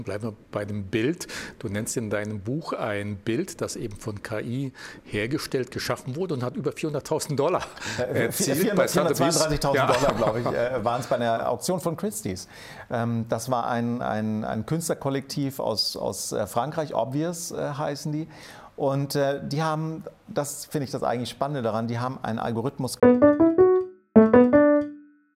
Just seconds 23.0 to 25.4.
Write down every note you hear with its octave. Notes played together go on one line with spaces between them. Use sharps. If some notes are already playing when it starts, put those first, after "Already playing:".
B3
D4
E4
F#4
A3
B3
D4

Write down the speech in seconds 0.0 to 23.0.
Bleiben wir bei dem Bild. Du nennst in deinem Buch ein Bild, das eben von KI hergestellt, geschaffen wurde und hat über 400.000 Dollar äh, erzielt. 432.000 ja. Dollar, glaube ich, äh, waren es bei einer Auktion von Christie's. Ähm, das war ein, ein, ein Künstlerkollektiv aus, aus äh, Frankreich, Obvious heißen die. Und äh, die haben, das finde ich das eigentlich Spannende daran, die haben einen Algorithmus